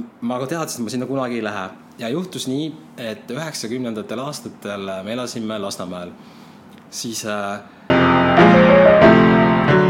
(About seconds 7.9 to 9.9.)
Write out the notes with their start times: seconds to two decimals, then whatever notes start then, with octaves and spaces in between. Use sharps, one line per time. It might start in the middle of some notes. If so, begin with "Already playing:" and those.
Already playing: F#1 F2 C3 F3
8.37 A#1 A#2 F3 G#3 F5
8.53 C5
8.69 C#5
8.86 D#5
9.01 D2 C3 F3 A3 E5
9.68 D3 F#3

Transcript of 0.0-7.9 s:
ma ka teadsin, et ma sinna kunagi ei lähe ja juhtus nii, et üheksakümnendatel aastatel me elasime Lasnamäel. siis äh,